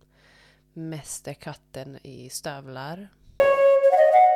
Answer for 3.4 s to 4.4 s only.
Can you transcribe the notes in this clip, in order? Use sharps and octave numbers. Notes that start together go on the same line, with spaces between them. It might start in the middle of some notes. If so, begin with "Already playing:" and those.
Already playing: C#5
C#5
F#5
D#5
F#5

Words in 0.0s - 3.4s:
Mästerkatten i stövlar